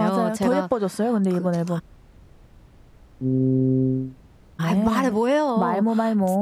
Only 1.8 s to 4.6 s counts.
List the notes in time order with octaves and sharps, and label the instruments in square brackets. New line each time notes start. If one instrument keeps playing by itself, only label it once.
[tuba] C3